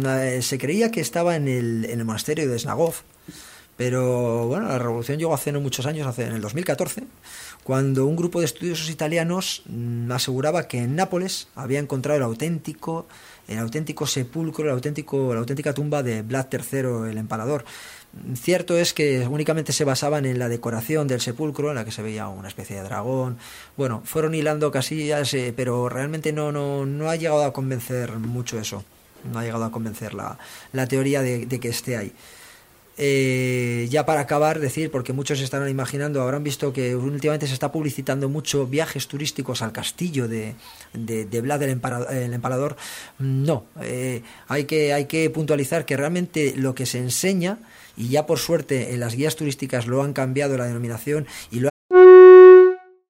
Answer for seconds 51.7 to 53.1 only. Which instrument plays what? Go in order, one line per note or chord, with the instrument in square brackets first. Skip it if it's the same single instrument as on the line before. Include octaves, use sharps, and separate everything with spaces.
[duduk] F#4